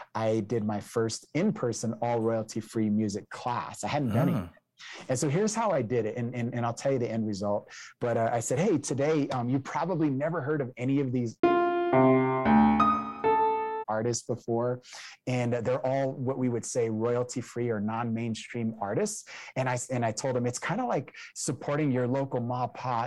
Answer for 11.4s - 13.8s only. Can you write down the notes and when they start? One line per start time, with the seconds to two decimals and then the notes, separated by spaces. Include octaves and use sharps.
11.43 F4
11.93 C3
12.45 D2
12.80 D#6
13.24 A4